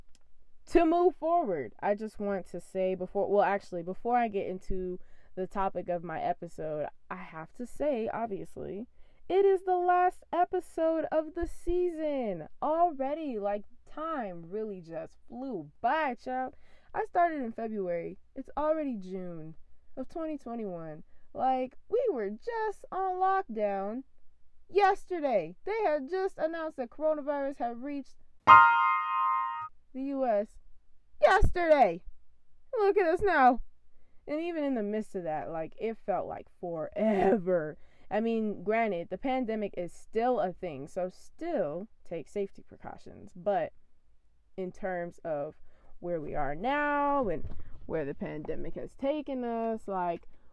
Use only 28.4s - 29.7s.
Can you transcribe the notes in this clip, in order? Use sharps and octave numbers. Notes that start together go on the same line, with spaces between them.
A#5 C6 D#6 F6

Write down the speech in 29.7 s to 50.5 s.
the US yesterday. Look at us now. And even in the midst of that, like it felt like forever. I mean, granted, the pandemic is still a thing, so still take safety precautions. But in terms of where we are now and where the pandemic has taken us, like